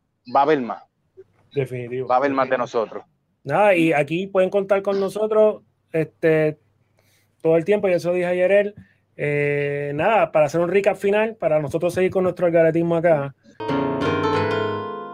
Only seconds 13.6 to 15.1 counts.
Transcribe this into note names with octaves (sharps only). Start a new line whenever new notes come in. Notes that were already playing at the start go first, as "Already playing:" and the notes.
Already playing: A2 D#4
E2 C#3 F3
G2 D#3 F4
A4
G#2 E3 B4
F4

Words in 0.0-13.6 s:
va a haber más. Definitivo. Va a haber más de nosotros. Nada, y aquí pueden contar con nosotros este, todo el tiempo, y eso dije ayer él. Eh, nada, para hacer un recap final, para nosotros seguir con nuestro algoritmo acá.